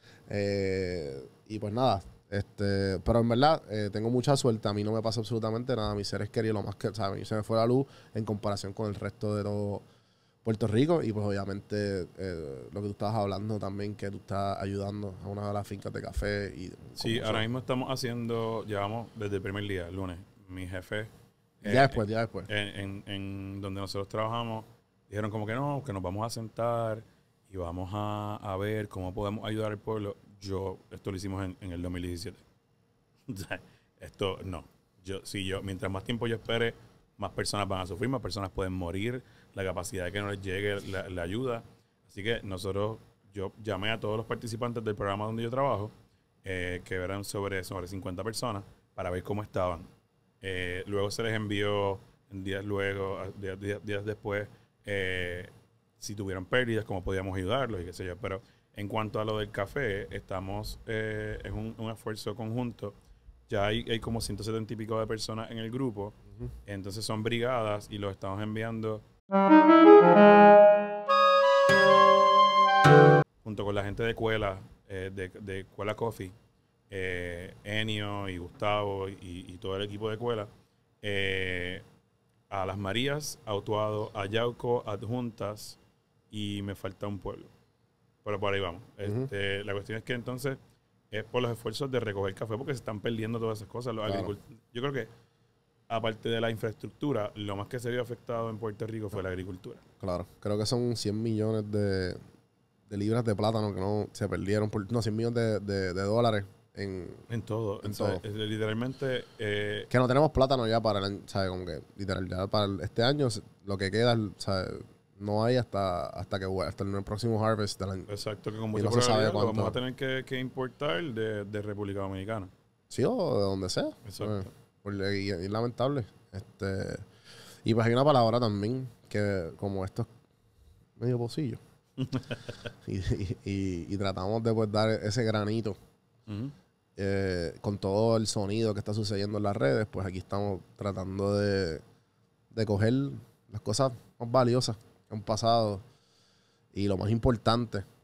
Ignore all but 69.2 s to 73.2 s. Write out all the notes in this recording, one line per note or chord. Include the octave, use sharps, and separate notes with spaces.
G3
D#4
E4
G#4
F3
G#3
C#5 D#6
B5
G3 G#6
C6
G5
D3 E3 F#4